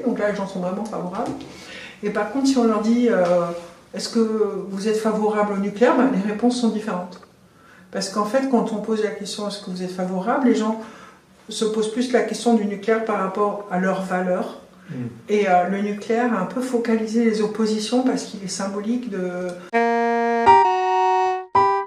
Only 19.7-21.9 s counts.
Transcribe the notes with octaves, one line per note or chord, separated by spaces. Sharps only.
A#3
G4 A#5
F#4
G4 B5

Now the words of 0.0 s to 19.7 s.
Donc là, les gens sont vraiment favorables. Et par contre, si on leur dit est-ce que vous êtes favorable au nucléaire? Ben, Les réponses sont différentes. Parce qu'en fait, quand on pose la question est-ce que vous êtes favorable, les gens se posent plus la question du nucléaire par rapport à leurs valeurs. Mm. Et euh, le nucléaire a un peu focalisé les oppositions parce qu'il est symbolique de,